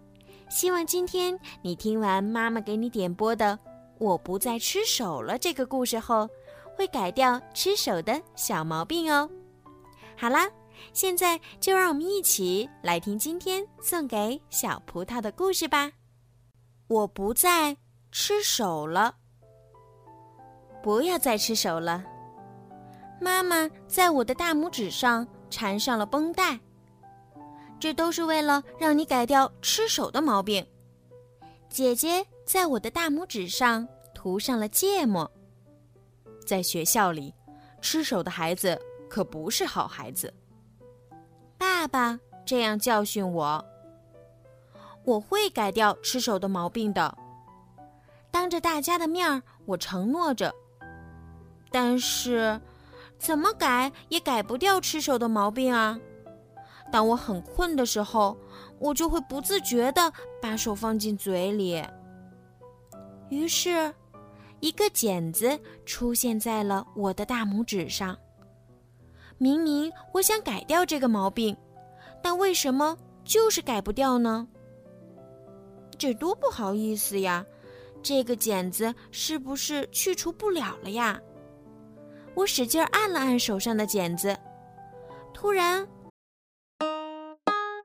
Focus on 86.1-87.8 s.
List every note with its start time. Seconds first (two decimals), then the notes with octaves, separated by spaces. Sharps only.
86.81 D#4
87.47 G#4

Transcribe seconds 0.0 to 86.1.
希望今天你听完妈妈给你点播的。”我不再吃手了。这个故事后，会改掉吃手的小毛病哦。好啦，现在就让我们一起来听今天送给小葡萄的故事吧。我不再吃手了，不要再吃手了。妈妈在我的大拇指上缠上了绷带，这都是为了让你改掉吃手的毛病。姐姐。在我的大拇指上涂上了芥末。在学校里，吃手的孩子可不是好孩子。爸爸这样教训我。我会改掉吃手的毛病的。当着大家的面儿，我承诺着。但是，怎么改也改不掉吃手的毛病啊！当我很困的时候，我就会不自觉地把手放进嘴里。于是，一个茧子出现在了我的大拇指上。明明我想改掉这个毛病，但为什么就是改不掉呢？这多不好意思呀！这个茧子是不是去除不了了呀？我使劲按了按手上的茧子，突然，